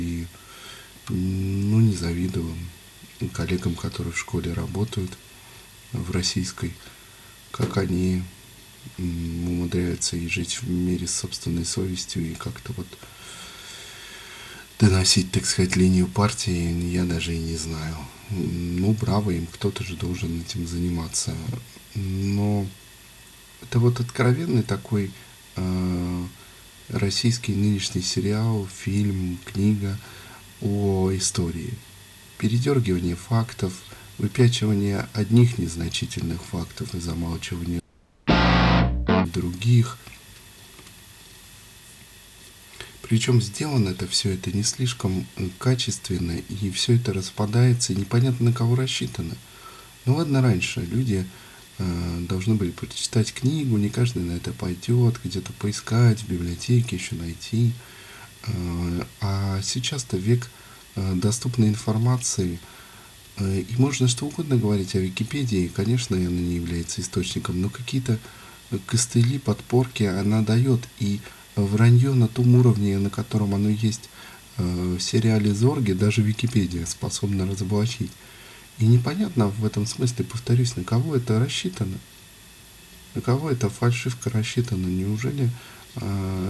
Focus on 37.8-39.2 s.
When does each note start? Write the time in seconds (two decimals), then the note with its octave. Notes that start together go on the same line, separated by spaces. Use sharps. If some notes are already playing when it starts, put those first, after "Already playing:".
38.29 B1 B2 F3 D4 F5
39.09 F#2 A3